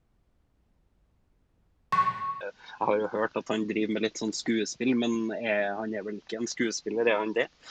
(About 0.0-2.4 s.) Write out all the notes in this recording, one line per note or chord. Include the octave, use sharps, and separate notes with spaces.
C#6